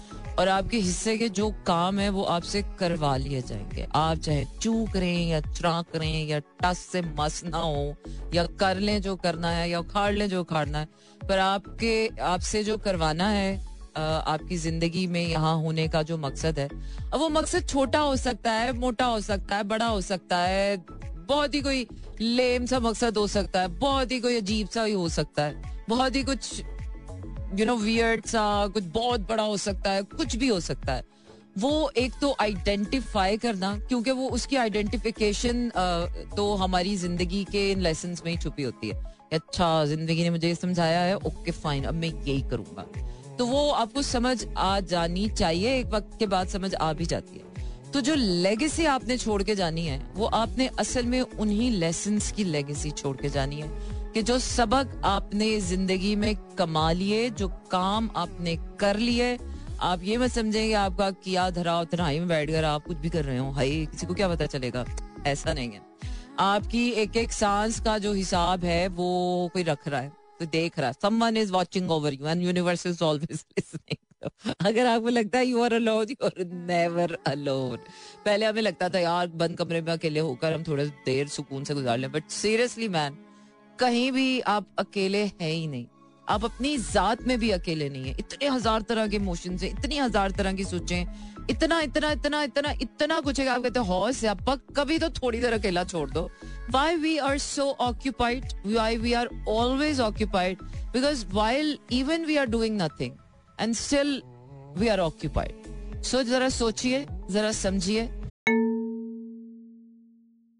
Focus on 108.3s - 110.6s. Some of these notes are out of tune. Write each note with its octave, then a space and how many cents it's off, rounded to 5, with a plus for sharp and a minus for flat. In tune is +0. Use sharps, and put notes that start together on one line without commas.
A#3 -20 A4 +10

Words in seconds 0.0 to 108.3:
और आपके हिस्से के जो काम है वो आपसे करवा लिए जाएँगे। आप चाहे चू करें या चुरा करें या टस से मस ना हो, या कर लें जो करना है या उखाड़ लें जो उखाड़ना है, पर आपके, आपसे जो करवाना है आपकी ज़िंदगी में यहाँ होने का जो मकसद है। अब वो मकसद छोटा हो सकता है, मोटा हो सकता है, बड़ा हो सकता है, बहुत ही कोई लेम सा मकसद हो सकता है, बहुत ही कोई अजीब सा ही हो सकता है, बहुत ही कुछ यू नो वियर्ड सा, कुछ बहुत बड़ा हो सकता है, कुछ भी हो सकता है। वो एक तो आइडेंटिफाई करना, क्योंकि वो उसकी आइडेंटिफिकेशन तो हमारी ज़िंदगी के इन लेसन में ही छुपी होती है। अच्छा ज़िंदगी ने मुझे समझाया है ओके फाइन अब मैं यही करूँगा। तो वो आपको समझ आ जानी चाहिए, एक वक्त के बाद समझ आ भी जाती है। तो जो लेगेसी आपने छोड़ के जानी है, वो आपने असल में उन्हीं लेसन की लेगेसी छोड़ के जानी है कि जो सबक आपने ज़िंदगी में कमा लिए, जो काम आपने कर लिए, आप ये मत समझेंगे आपका किया धरा उतना में बैठ कर आप कुछ भी कर रहे हो। हाई किसी को क्या पता चलेगा? ऐसा नहीं है। आपकी एक एक सांस का जो हिसाब है, वो कोई रख रहा है। तो देख रहा someone is watching over you and universe is always listening अगर आपको लगता है you are alone you are never alone पहले हमें लगता था, यार, बंद कमरे में अकेले होकर हम थोड़ा देर सुकून से गुजार लें। बट सीरियसली मैन कहीं भी आप अकेले हैं ही नहीं। आप अपनी जात में भी अकेले नहीं है। इतने हज़ार तरह के इमोशन है, इतनी हज़ार तरह की सोचें, इतना इतना इतना इतना इतना कुछ है आप कहते हैं, हौस या पक कभी तो थोड़ी देर अकेला छोड़ दो। Why we are so occupied why we are always occupied because while even we are doing nothing and still we are occupied so जरा सोचिए, जरा समझिए,